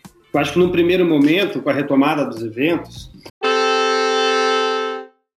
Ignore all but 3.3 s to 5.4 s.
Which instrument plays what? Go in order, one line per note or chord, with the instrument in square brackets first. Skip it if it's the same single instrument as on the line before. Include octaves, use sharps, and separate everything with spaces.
[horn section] C4 G4 A4